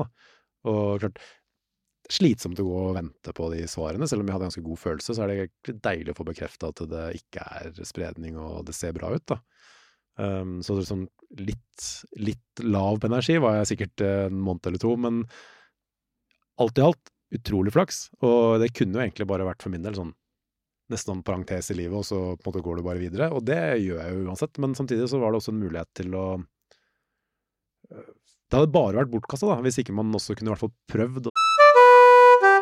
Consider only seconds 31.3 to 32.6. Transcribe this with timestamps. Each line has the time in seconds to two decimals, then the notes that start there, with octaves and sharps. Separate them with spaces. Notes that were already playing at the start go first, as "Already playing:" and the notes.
31.36 E6
31.59 D5
31.75 B4
32.42 G4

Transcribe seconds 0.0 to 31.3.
da. Og klart, slitsomt å gå og vente på de svarene. Selv om jeg hadde ganske god følelse, så er det deilig å få bekrefta at det ikke er spredning og det ser bra ut. da. Um, så sånn litt, litt lav på energi var jeg sikkert en måned eller to, men alt i alt utrolig flaks. Og det kunne jo egentlig bare vært for min del sånn nesten en parentes i livet, og så på en måte går du bare videre. Og det gjør jeg jo uansett, men samtidig så var det også en mulighet til å Det hadde bare vært bortkasta, da, hvis ikke man også kunne i hvert fall prøvd